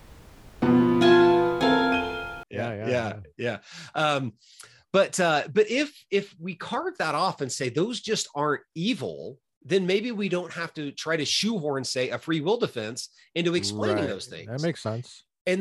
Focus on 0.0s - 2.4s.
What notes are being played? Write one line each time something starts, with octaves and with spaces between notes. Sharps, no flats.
B2 F3 B3
F4 G#5 A5
C4 A4 A#4 F5 G#5
D#7 G7